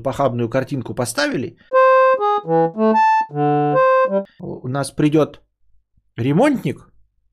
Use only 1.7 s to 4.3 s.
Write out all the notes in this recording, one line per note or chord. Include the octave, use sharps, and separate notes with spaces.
C5
G#4
E3
A3
A5
D3
C5
G3